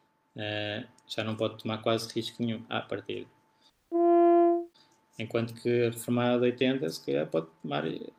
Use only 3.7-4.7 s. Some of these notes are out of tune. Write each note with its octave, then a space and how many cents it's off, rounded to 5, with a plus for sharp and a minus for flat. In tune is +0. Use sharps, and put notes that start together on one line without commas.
F4 -30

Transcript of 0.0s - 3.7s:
uh, já não pode tomar quase risco nenhum à partida.